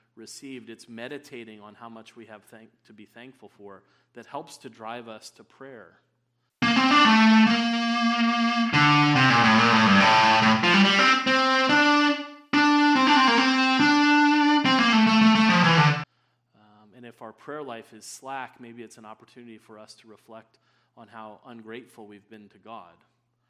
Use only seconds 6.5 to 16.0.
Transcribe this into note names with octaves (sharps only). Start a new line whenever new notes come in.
A#3
C4
D4
A3
A#3
D3
C3
A#2
A2
A#2
A2
G2
A2
A2
F3
G3
G3
C4
C4
D4
D4
C4
D4
C4
A#3
C4
D4
C4
A#3
A3
A3
A3
A3
F3
E3
D3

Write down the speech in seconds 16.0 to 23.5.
Um, and if our prayer life is slack, maybe it's an opportunity for us to reflect on how ungrateful we've been to God.